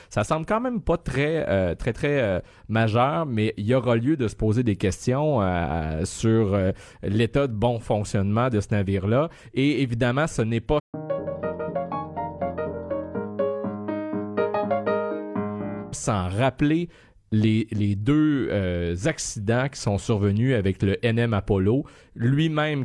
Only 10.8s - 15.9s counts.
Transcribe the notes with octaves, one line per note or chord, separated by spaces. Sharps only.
D#3
C#5
F1
C#5
F2 A#4 D#5
A#4 D#5
F1
C#5 F5
D#3 G#5 C#6
F1 F5 A#5
F2 C#5 F5
A#4 D#5
F1
A#4
D#4 C#5
G#2 A#4
G#3 C#5
G#2
D#4
G#2
G#3 A#4 D#5
D#5 G#5
G#2
C#5 F5
G#3 A#4 D#5
D#4
G#2
A#1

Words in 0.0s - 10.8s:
Ça semble quand même pas très, très, très majeur, mais il y aura lieu de se poser des questions sur euh, l'état de bon fonctionnement de ce navire-là. Et évidemment, ce n'est pas